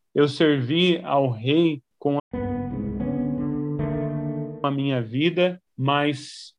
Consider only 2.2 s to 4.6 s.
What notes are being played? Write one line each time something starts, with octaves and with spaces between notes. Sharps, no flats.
F#1 G2 B3
C2 G#2
D3 B3 C#4
D3
D3 D#3 A3 A#3